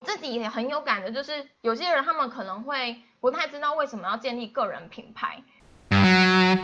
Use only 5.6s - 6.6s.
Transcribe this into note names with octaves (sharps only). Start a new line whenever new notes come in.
G2
F#3